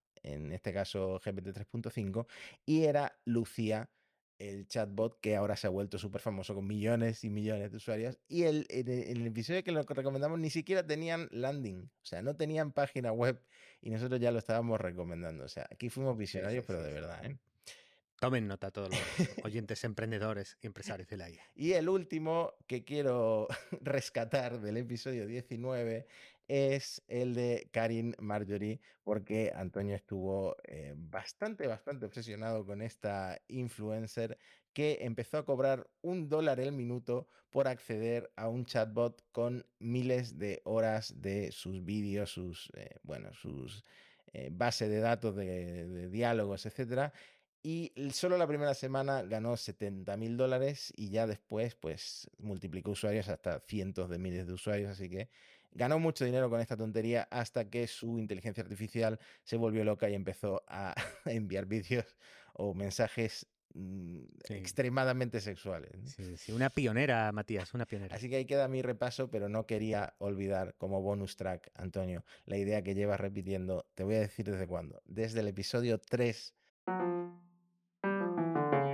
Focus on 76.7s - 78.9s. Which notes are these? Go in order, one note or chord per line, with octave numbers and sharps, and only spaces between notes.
F#3
F3
G3
F3
E3
D3
C#3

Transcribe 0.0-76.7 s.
en este caso GPT 3.5, y era Lucía, el chatbot que ahora se ha vuelto súper famoso con millones y millones de usuarios. Y el, en, el, episodio que lo recomendamos ni siquiera tenían landing, o sea, no tenían página web y nosotros ya lo estábamos recomendando. O sea, aquí fuimos visionarios, pero de verdad, ¿eh? Tomen nota todos los oyentes emprendedores y empresarios de la. Y el último que quiero rescatar del episodio 19 es el de Karin Marjorie, porque Antonio estuvo eh, bastante, bastante obsesionado con esta influencer que empezó a cobrar un dólar el minuto por acceder a un chatbot con miles de horas de sus vídeos, sus, eh, bueno, sus eh, bases de datos de, de diálogos, etcétera y solo la primera semana ganó 70 mil dólares y ya después pues multiplicó usuarios hasta cientos de miles de usuarios, así que ganó mucho dinero con esta tontería hasta que su inteligencia artificial se volvió loca y empezó a enviar vídeos o mensajes mm, extremadamente sexuales. Sí, sí, una pionera, Matías, una pionera. Así que ahí queda mi repaso, pero no quería olvidar como bonus track, Antonio, la idea que llevas repitiendo, te voy a decir desde cuándo, desde el episodio 3